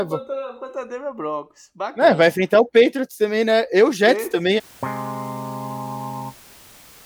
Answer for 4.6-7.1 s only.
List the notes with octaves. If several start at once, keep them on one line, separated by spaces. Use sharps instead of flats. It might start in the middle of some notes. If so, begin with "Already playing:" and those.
C3 G#3